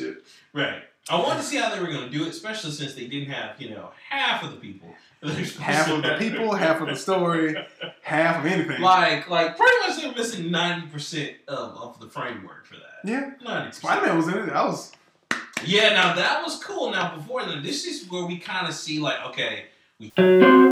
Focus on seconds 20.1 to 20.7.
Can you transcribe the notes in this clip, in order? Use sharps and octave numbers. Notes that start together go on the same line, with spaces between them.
F#3
C4 F#4 C5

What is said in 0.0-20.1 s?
shit. right. I wanted to see how they were going to do it, especially since they didn't have you know half of the people. Half of the people, half of the story, half of anything. Like, like pretty much they're missing ninety percent of, of the framework for that. yeah, Ninety Spider Man was in it. I was Yeah, now that was cool. Now before then, this is where we kind of see like, okay, we